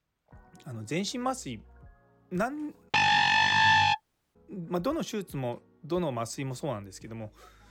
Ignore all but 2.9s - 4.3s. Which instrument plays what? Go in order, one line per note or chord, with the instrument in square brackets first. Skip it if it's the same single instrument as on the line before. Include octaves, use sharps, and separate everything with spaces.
[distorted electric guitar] G#5 A5